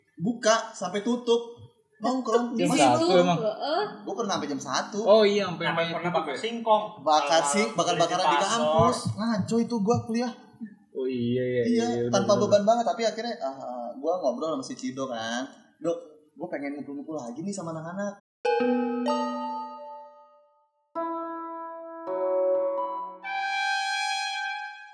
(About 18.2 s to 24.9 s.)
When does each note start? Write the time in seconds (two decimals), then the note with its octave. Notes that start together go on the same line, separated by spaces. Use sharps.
18.45 A#4 B4 G#5
18.60 B3
19.06 D5 A5 D#6
20.95 E4
22.07 F#3
22.55 F#3
22.77 B5
23.25 G5 G#5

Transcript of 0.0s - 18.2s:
buka sampai tutup nongkrong. Di Jam satu emang? heeh. gue pernah sampai jam satu. Oh iya sampai Sampai sampai pernah bakar singkong. bakar sih bakar bakaran di kampus. Ngaco itu gue kuliah. Oh iya iya iya udah, tanpa udah, beban banget tapi akhirnya uh, gue ngobrol sama si Cido kan dok gue pengen ngumpul-ngumpul lagi nih sama anak-anak.